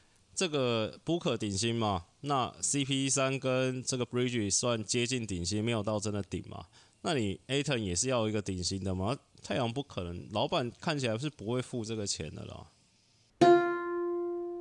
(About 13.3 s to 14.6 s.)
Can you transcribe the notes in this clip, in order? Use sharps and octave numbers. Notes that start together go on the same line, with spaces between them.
F4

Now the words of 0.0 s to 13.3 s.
这个 Booker 顶薪嘛，那 CP 三跟这个 Bridges 算接近顶薪，没有到真的顶嘛。那你 Ayton 也是要一个顶薪的吗？太阳不可能，老板看起来是不会付这个钱的啦。